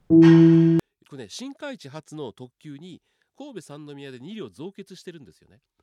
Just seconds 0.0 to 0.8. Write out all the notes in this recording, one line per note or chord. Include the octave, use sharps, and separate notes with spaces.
E3